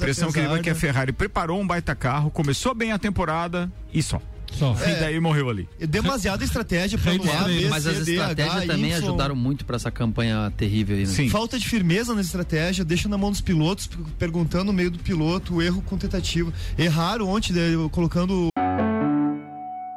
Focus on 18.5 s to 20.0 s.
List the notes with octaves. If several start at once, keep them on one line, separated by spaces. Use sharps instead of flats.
F#2 F#5
A3
D3